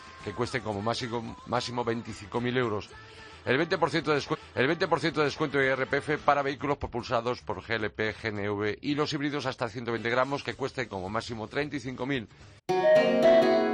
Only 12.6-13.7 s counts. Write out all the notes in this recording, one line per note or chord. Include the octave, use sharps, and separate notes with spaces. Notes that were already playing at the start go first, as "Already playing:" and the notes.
F#3
D#5
A#3 C4
E4 F#4 E5
F#4 G#4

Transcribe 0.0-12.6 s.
que cuesten como máximo, máximo 25.000 euros el 20% de descuento, el 20 de descuento de IRPF para vehículos propulsados por GLP, GNV y los híbridos hasta 120 gramos que cuesten como máximo 35.000